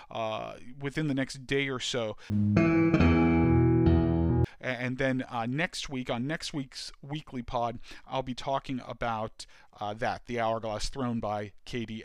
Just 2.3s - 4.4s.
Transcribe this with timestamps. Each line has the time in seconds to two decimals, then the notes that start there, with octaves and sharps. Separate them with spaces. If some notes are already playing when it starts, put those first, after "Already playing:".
Already playing: G#2
2.56 E3
2.94 D#3
2.99 E2 E3
3.43 B2
3.86 E2
4.29 B2